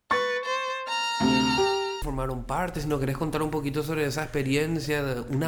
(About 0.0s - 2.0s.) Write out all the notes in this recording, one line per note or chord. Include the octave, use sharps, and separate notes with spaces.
B4 C#6 A6
C5
A#5 F6
D2 C3
G4